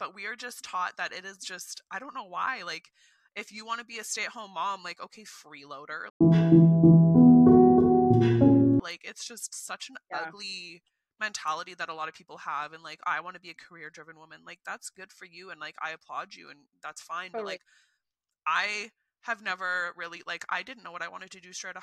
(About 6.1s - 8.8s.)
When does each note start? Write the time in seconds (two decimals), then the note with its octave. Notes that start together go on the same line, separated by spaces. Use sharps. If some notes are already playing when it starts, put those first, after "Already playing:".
6.20 E3
6.52 E3
6.83 E3
7.15 B3
7.46 F#4
7.78 F#4
8.10 A#2
8.41 C#4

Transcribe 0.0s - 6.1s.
But we are just taught that it is just I don't know why. Like if you want to be a stay at home mom, like okay, freeloader.